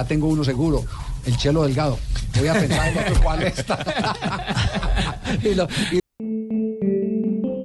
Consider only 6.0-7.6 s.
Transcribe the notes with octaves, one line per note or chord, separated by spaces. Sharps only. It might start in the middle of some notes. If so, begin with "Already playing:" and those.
A3
A3
G3
A3
A3
C4